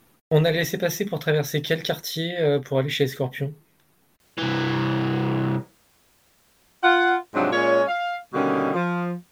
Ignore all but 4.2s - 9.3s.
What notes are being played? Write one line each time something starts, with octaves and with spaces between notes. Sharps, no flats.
C2 E3
F4 F#5
G#2 C3 F3 F#3 C4 D4
A#2 G#3 C#4 C#5
F5
B2 D3 D#3 G3 A#3 C#4
F3